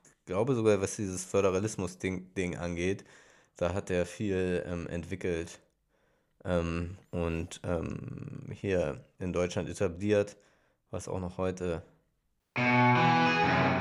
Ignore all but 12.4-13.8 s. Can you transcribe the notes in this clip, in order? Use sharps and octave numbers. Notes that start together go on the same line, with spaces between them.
B2
E3
G#4
F#2 C3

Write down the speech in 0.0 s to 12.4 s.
glaube sogar, was dieses Föderalismus-Ding Ding angeht, da hat er viel ähm, entwickelt ähm, und ähm, hier in Deutschland etabliert, was auch noch heute